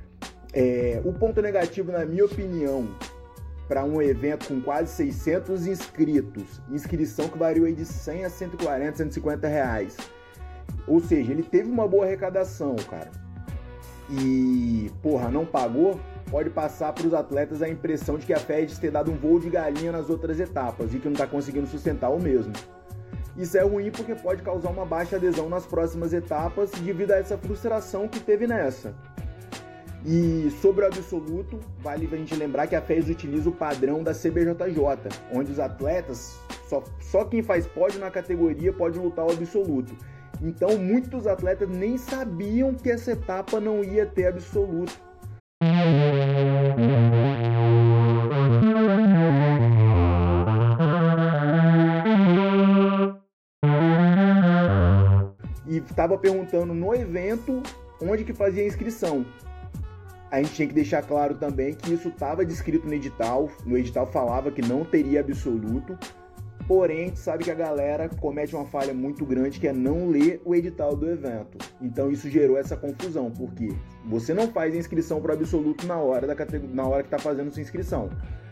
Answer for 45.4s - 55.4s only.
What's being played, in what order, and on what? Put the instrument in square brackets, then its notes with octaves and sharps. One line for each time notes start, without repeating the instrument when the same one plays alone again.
[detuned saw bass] E3
F3
E3
C#3
D3
C#3
A#2
C#3
A#2
A#2
C#3
A#2
D3
C#3
A#2
A3
A3
G3
A3
G3
E3
C#3
D3
A#2
A2
F2
A2
A#2
E3
D3
F3
E3
E3
D3
E3
A3
G3
F3
G3
D3
E3
F3
G3
F3
G2
F2
G2